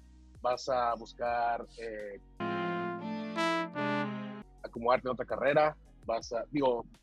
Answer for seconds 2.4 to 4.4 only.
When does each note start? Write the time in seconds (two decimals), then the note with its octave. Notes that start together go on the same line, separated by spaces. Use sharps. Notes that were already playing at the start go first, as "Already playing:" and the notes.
Already playing: A2 F3 G#3 C4 F4
2.97 F3 A3 D4
3.36 E4
3.75 C3 G#3 C4 D4